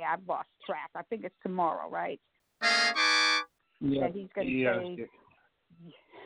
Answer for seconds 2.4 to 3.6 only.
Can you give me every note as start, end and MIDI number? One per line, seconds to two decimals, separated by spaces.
2.63 2.89 57
2.63 2.89 58
2.63 2.89 61
2.63 2.89 68
2.63 2.89 75
2.63 2.89 77
2.96 3.37 63
2.96 3.37 71
2.96 3.37 80
2.96 3.37 81
2.96 3.37 85
2.96 3.37 86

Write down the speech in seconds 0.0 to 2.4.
I've lost track. I think it's tomorrow, right?